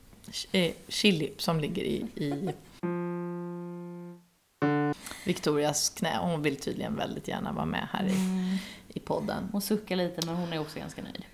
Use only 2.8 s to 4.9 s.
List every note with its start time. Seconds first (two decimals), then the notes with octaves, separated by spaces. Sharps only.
2.83 F3
4.62 D3